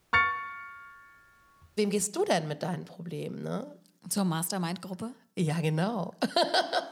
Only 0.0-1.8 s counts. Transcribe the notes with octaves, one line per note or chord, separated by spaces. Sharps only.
C#6 F6 A6 C#7